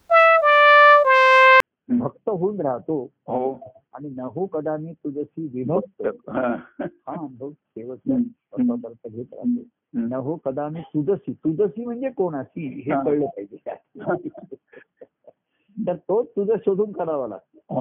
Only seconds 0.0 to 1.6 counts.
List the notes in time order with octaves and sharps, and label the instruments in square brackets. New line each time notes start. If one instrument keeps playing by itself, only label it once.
[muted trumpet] E5
D5
C5